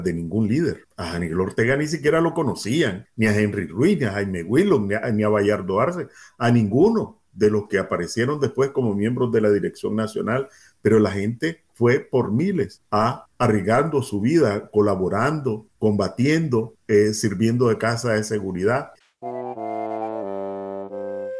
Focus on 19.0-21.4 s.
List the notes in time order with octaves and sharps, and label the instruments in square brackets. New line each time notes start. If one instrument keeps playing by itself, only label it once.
[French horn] B2 [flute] F5
[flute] E5
G5
[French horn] A2 [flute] F5
[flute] F5
G5
D5
[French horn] G2
[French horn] G2 [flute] C5